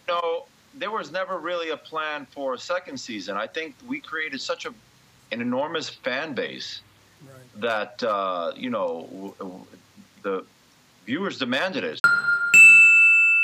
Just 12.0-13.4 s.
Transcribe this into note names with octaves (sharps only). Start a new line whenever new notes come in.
F6
E7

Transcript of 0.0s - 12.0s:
No, there was never really a plan for a second season. I think we created such a an enormous fan base Right. that uh, you know w- w- the viewers demanded it.